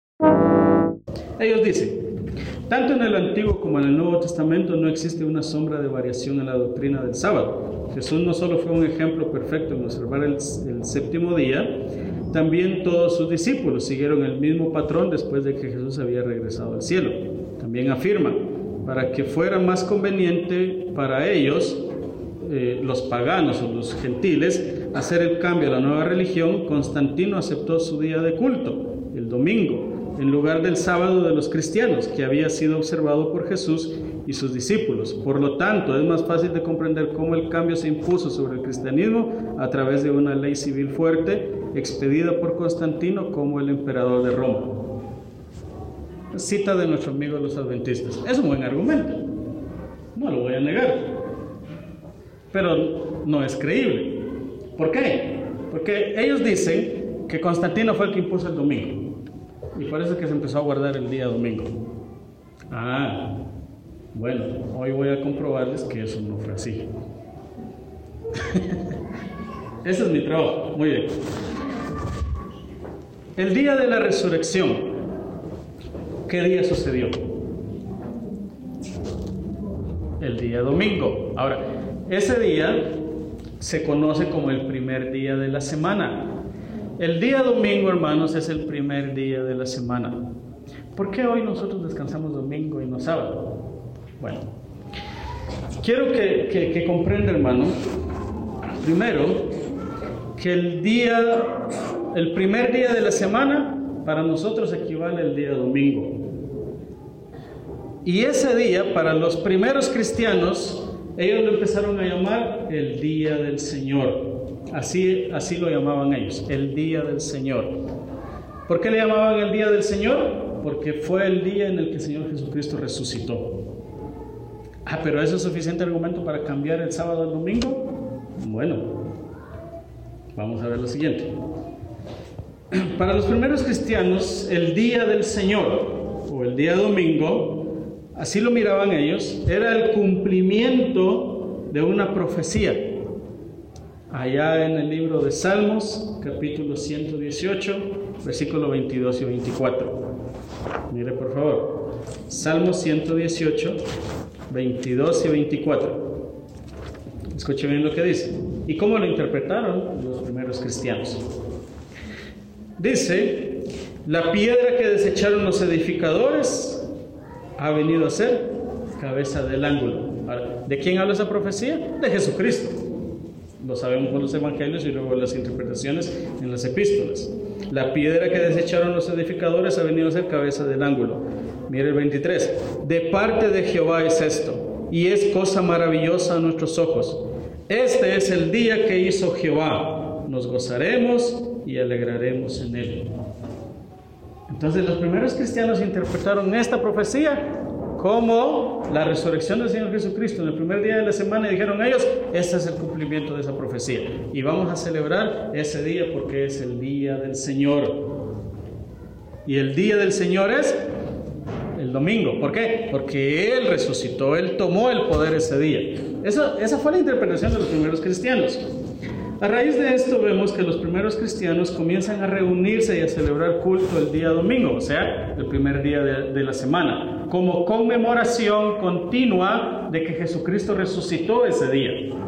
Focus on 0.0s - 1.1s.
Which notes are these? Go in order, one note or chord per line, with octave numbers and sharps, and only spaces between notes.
A1 G2 E3 D#4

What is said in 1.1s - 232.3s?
Ellos dicen, tanto en el Antiguo como en el Nuevo Testamento no existe una sombra de variación en la doctrina del sábado. Jesús no solo fue un ejemplo perfecto en observar el, séptimo día, también todos sus discípulos siguieron el mismo patrón después de que Jesús había regresado al cielo. También afirma, para que fuera más conveniente para ellos, eh, los paganos o los gentiles, hacer el cambio a la nueva religión, Constantino aceptó su día de culto, el domingo, en lugar del sábado de los cristianos, que había sido observado por Jesús y sus discípulos. Por lo tanto, es más fácil de comprender cómo el cambio se impuso sobre el cristianismo a través de una ley civil fuerte expedida por Constantino como el emperador de Roma. Cita de nuestro amigo los adventistas. Es un buen argumento, no lo voy a negar, pero no es creíble. ¿Por qué? Porque ellos dicen que Constantino fue el que impuso el domingo. Y parece que se empezó a guardar el día domingo. Ah, bueno, hoy voy a comprobarles que eso no fue así. Ese es mi trabajo. Muy bien. El día de la resurrección, ¿qué día sucedió? El día domingo. Ahora, ese día se conoce como el primer día de la semana. El día domingo, hermanos, es el primer día de la semana. ¿Por qué hoy nosotros descansamos domingo y no sábado? Bueno, quiero que, que, comprenda, hermano, primero, que el día, el primer día de la semana, para nosotros equivale al día domingo. Y ese día, para los primeros cristianos, ellos lo empezaron a llamar el día del Señor. Así, así lo llamaban ellos, el día del Señor. ¿Por qué le llamaban el día del Señor? Porque fue el día en el que el Señor Jesucristo resucitó. Ah, pero ¿eso es suficiente argumento para cambiar el sábado al domingo? Bueno, vamos a ver lo siguiente. Para los primeros cristianos, el día del Señor o el día domingo, así lo miraban ellos, era el cumplimiento de una profecía allá en el libro de Salmos, capítulo 118, versículo 22 y 24. Mire por favor, Salmos 118, 22 y 24. Escuche bien lo que dice. ¿Y cómo lo interpretaron los primeros cristianos? Dice, la piedra que desecharon los edificadores ha venido a ser cabeza del ángulo. ¿De quién habla esa profecía? De Jesucristo. Lo sabemos por los evangelios y luego las interpretaciones en las epístolas. La piedra que desecharon los edificadores ha venido a ser cabeza del ángulo. Mire el 23. De parte de Jehová es esto, y es cosa maravillosa a nuestros ojos. Este es el día que hizo Jehová. Nos gozaremos y alegraremos en él. Entonces los primeros cristianos interpretaron esta profecía como la resurrección del Señor Jesucristo en el primer día de la semana y dijeron ellos, este es el cumplimiento de esa profecía. Y vamos a celebrar ese día porque es el día del Señor. Y el día del Señor es el domingo. ¿Por qué? Porque Él resucitó, Él tomó el poder ese día. Eso, esa fue la interpretación de los primeros cristianos. A raíz de esto vemos que los primeros cristianos comienzan a reunirse y a celebrar culto el día domingo, o sea, el primer día de, la semana, como conmemoración continua de que Jesucristo resucitó ese día.